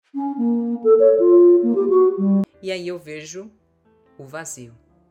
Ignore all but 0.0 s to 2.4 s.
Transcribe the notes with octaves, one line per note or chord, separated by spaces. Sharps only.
C#4
A#3
A4
C#5
F4
A#3
G4
F#4
G3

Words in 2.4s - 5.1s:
e aí eu vejo o vazio.